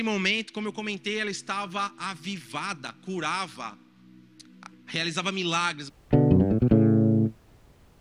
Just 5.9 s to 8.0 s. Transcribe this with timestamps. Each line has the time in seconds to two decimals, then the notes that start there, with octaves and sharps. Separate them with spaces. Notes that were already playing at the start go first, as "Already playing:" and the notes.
6.13 B2 D3
6.31 F#2
6.40 G2
6.51 A2
6.62 B2
6.71 A2 C#3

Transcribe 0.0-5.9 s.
momento, como eu comentei, ela estava avivada, curava, realizava milagres,